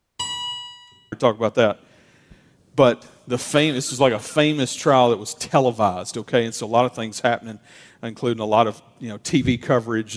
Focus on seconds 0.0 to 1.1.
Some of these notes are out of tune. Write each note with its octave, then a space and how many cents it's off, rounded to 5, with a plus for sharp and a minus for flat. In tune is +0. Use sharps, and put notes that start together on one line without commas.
B5 -25